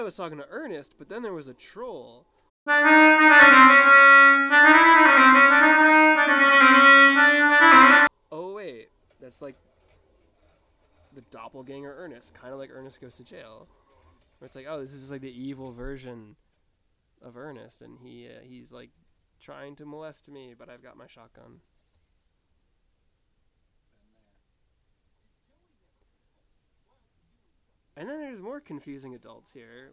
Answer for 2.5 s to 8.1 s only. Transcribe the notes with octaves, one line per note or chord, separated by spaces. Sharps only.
D4
D#4
D#4
D4
C#4
C4
C#4
C#4
D4
D#4
E4
E4
D#4
C#4
C4
C#4
D4
D#4
D#4
D#4
D4
C#4
C#4
C#4
C4
C#4
D4
D4
E4
C4
C#4
D4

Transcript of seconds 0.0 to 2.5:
I was talking to Ernest, but then there was a troll.